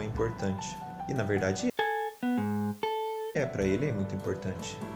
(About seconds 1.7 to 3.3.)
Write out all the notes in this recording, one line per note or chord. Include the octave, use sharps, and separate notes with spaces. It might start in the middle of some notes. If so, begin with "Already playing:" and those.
A4 G#5
B3
G#2
A4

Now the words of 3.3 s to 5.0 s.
é, para ele é muito importante.